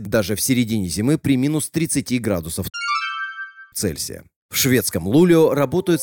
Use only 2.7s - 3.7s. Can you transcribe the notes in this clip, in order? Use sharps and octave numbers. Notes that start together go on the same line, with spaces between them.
F6
C#7
D6
E6
G6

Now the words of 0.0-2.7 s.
даже в середине зимы при минус 30 градусов